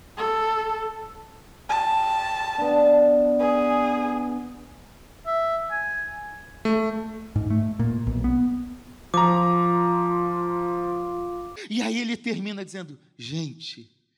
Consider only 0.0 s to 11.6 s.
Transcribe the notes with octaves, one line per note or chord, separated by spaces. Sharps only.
A4
G4 A5
B3 D4
G#4 B4
E5
G#5
A3
G#2
A3
A#2
B1
B3
F3 F4 A#5 D6